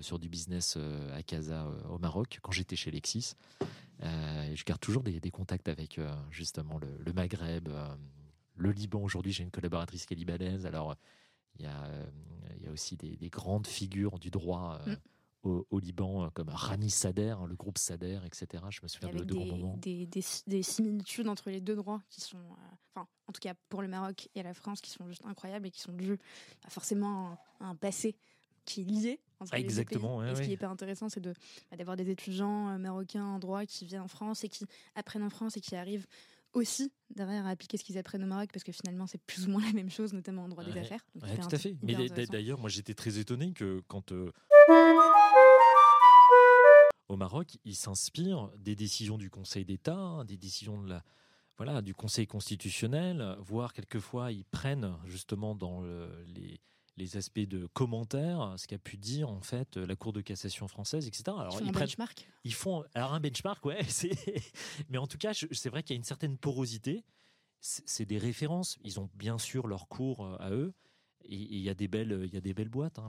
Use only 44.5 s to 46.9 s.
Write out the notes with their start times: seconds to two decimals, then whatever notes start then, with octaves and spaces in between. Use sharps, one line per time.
44.51 D5
44.68 E4
44.97 D#6
45.14 G#5
45.35 C5
45.59 A#5
45.75 D6
46.00 B5
46.31 B4
46.64 D5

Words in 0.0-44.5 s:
sur du business à Casa au Maroc quand j'étais chez Lexis. je garde toujours des, contacts avec justement le, Maghreb, le Liban. Aujourd'hui, j'ai une collaboratrice qui est libanaise. Alors, il y a, il y a aussi des, grandes figures du droit. Mm au, Liban, comme Rani Sader, hein, le groupe Sader, etc. Je me souviens de, de des, moments. Des, des, similitudes entre les deux droits qui sont, enfin, en tout cas pour le Maroc et la France, qui sont juste incroyables et qui sont dus à forcément un, passé qui est lié entre Exactement, les deux pays. et ce qui est hyper intéressant, c'est de, bah, d'avoir des étudiants marocains en droit qui viennent en France et qui apprennent en France et qui arrivent aussi derrière à appliquer ce qu'ils apprennent au Maroc parce que finalement c'est plus ou moins la même chose notamment en droit des affaires. tout à fait. Mais d'ailleurs moi j'étais très étonné que quand euh,